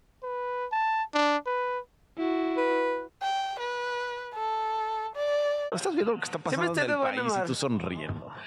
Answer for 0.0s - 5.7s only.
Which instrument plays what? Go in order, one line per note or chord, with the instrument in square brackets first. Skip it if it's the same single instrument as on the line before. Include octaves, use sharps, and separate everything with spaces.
[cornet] B4
A5
D4
B4
[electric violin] E4 F#4
[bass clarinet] B4
[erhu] G5
B4
A4
D5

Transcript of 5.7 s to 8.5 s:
¿Estás viendo lo que está pasando en el país y tú sonriendo?